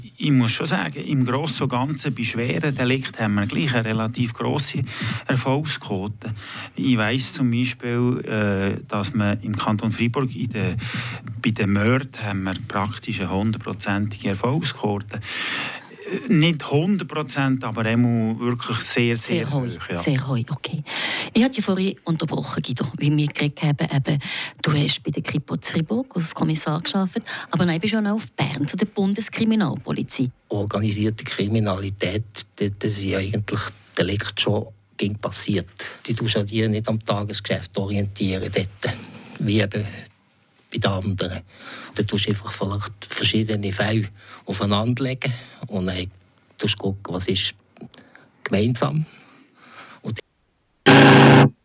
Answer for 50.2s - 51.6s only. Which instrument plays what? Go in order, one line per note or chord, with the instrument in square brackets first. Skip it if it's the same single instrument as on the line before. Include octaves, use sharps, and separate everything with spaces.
[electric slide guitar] A2 C#3 B3 C#4 G4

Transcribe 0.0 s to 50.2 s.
ich muss schon sagen, im Großen und Ganzen bei schweren Delikten haben wir gleich eine relativ grosse Erfolgsquote. Ich weiss zum Beispiel, äh, dass man im Kanton Freiburg in der, bei den Morden haben wir praktisch eine hundertprozentige Erfolgsquote. Äh, Nicht 100 Prozent, aber immer wirklich sehr, sehr, Sehr hoch. Ja. Sehr heu, okay. Ich hatte dich vorhin unterbrochen, Guido, wie wir geredet haben, eben, du hast bei der Kripo zu Fribourg als Kommissar gearbeitet, aber dann bist du auch noch auf Bern zu der Bundeskriminalpolizei. Organisierte Kriminalität, dort sind ja eigentlich Delikte schon ging passiert. Die tust ja die nicht am Tagesgeschäft orientieren dort, wie eben bei den anderen. Da tust du einfach vielleicht verschiedene Fälle aufeinander legen und dann tust du gucken, was ist gemeinsam Und